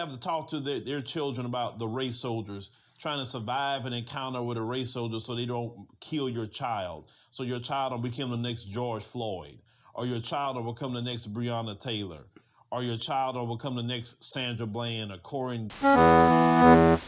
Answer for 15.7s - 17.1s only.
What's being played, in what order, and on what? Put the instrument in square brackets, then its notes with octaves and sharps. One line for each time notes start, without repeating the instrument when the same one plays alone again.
[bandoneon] C#4
E2 B3
E3
E2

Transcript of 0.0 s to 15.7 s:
have to talk to their, their children about the race soldiers trying to survive an encounter with a race soldier so they don't kill your child. So your child don't become the next George Floyd, or your child will become the next Breonna Taylor, or your child will become the next Sandra Bland or Korryn